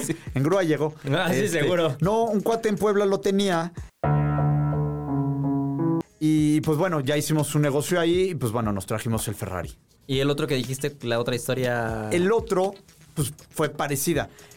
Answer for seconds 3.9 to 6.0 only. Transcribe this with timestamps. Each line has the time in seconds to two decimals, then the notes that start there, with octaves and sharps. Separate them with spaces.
4.04 D2
4.38 D2
4.73 D2
5.08 C#3
5.44 C#3
5.79 E3